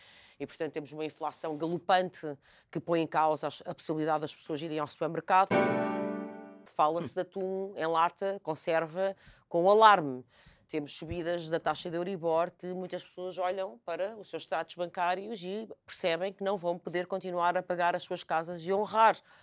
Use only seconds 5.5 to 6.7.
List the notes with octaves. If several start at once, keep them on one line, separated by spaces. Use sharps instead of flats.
G3 A3 D4 F#4 G4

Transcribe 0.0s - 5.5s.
E, portanto, temos uma inflação galopante que põe em causa a possibilidade das pessoas irem ao supermercado.